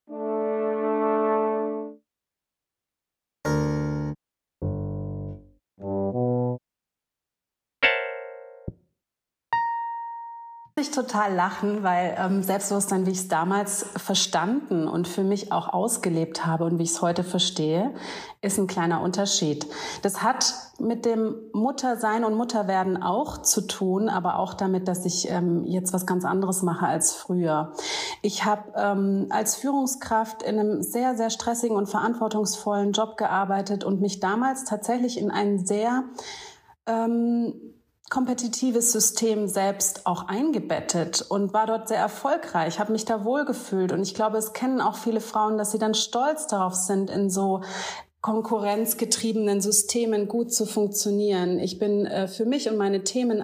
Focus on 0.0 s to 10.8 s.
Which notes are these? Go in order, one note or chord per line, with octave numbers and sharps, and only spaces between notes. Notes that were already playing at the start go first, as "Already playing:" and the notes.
A3 D4
D2 A#4
G1
G2
B2
A#4 C5 C#5 E5 F#5 A5
A#5